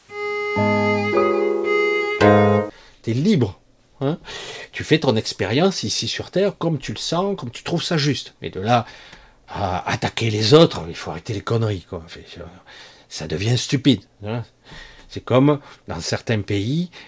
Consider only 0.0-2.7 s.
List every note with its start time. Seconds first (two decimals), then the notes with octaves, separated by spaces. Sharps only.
0.12 G#4
0.56 G#2 B3 D#5 A5
1.13 G#3 F4 G4 B4 C#5 D#6
1.65 G#4
2.21 G#2 D#4 G#4 A4 B4 C5 D#5 F5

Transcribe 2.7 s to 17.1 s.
T'es libre. Hein. Tu fais ton expérience ici sur Terre comme tu le sens, comme tu trouves ça juste. Mais de là à attaquer les autres, il faut arrêter les conneries, quoi. Ça devient stupide. Hein. C'est comme dans certains pays,